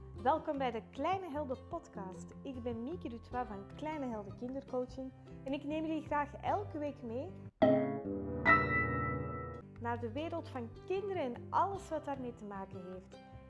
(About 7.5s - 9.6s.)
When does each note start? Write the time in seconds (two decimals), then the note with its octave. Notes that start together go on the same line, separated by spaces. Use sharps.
7.62 A2 C#3 C4 D#5
8.05 E2 G2 A#2 C#3
8.46 G2 E6 A#6 B6